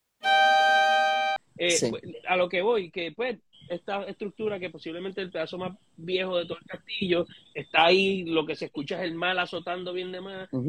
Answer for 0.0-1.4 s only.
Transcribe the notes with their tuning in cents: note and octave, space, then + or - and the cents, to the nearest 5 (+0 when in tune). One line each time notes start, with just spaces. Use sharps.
D#5 +0 G5 +0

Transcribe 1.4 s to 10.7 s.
Eh, pues, a lo que voy, que pues esta estructura que posiblemente el pedazo más viejo de todo el castillo, está ahí, lo que se escucha es el mal azotando bien de más.